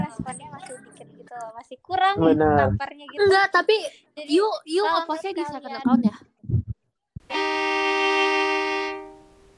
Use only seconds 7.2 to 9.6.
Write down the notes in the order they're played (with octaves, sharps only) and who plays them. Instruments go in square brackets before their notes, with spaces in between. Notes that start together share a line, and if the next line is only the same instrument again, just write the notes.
[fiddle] D#4 G4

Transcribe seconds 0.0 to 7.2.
responnya masih dikit gitu loh masih kurang namparnya gitu Enggak tapi jadi You You ngepostnya di second account ya